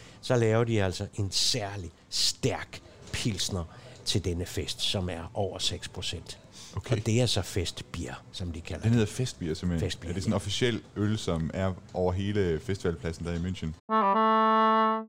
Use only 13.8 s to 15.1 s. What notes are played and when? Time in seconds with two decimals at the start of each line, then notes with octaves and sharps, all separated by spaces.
13.91 A3
14.02 G3
14.14 A3